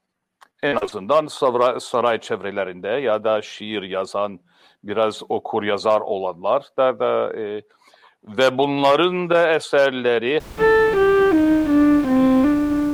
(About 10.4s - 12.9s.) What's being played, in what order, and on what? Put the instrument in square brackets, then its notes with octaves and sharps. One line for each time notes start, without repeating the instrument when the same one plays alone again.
[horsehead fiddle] A4
G4
D#4
D4
C4
D4